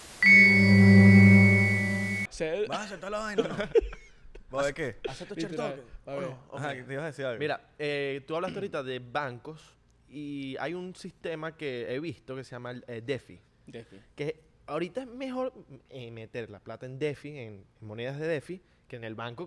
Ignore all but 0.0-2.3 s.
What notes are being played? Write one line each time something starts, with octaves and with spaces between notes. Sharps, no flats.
G#2 F#3 G3 B6 C#7